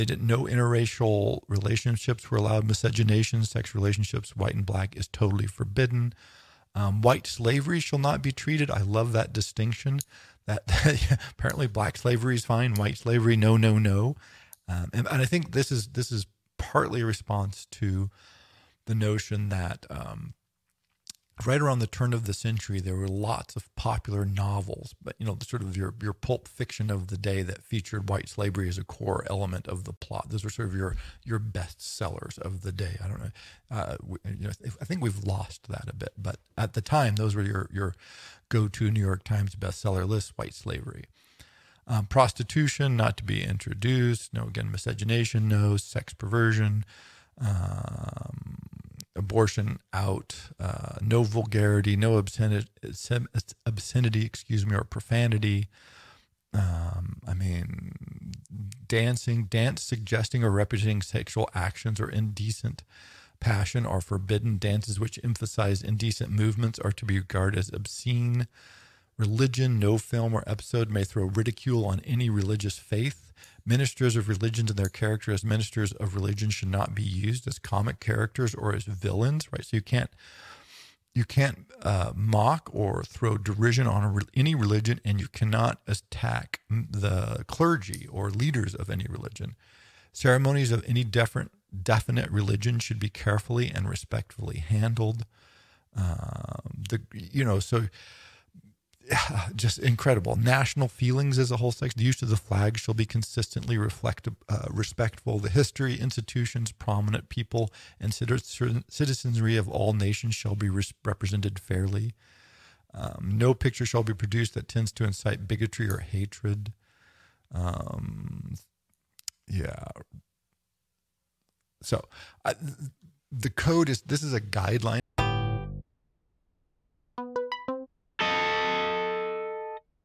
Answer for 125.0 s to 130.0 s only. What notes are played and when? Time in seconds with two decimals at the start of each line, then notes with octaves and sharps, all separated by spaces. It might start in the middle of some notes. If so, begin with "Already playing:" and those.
125.18 G1 A2 B3 G4
127.18 B3
127.36 B4
127.52 B5
127.68 C4
128.21 A4 D#5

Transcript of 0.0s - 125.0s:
didn't know interracial relationships were allowed. Miscegenation, sex relationships, white and black, is totally forbidden. Um, white slavery shall not be treated. I love that distinction that, apparently black slavery is fine, white slavery, no, no, no. Um, and, and, I think this is this is partly a response to the notion that um, right around the turn of the century, there were lots of popular novels, but you know, sort of your your pulp fiction of the day that featured white slavery as a core element of the plot. Those were sort of your your best sellers of the day. I don't know, uh, you know, I think we've lost that a bit, but at the time, those were your your go to New York Times bestseller list. White slavery. Um, prostitution not to be introduced. No, again, miscegenation. No, sex perversion. Um, abortion out, uh, no vulgarity, no obscenity, obscenity, excuse me, or profanity. Um, I mean, dancing, dance suggesting or representing sexual actions or indecent passion are forbidden. Dances which emphasize indecent movements are to be regarded as obscene. Religion, no film or episode may throw ridicule on any religious faith. Ministers of religions and their character as ministers of religion should not be used as comic characters or as villains, right? So you can't you can't uh, mock or throw derision on re- any religion, and you cannot attack the clergy or leaders of any religion. Ceremonies of any different definite religion should be carefully and respectfully handled. Um, the you know so just incredible. National feelings as a whole section. The use of the flag shall be consistently reflect, uh, respectful. The history, institutions, prominent people, and citizenry of all nations shall be represented fairly. Um, no picture shall be produced that tends to incite bigotry or hatred. Um, yeah. So the code is this is a guideline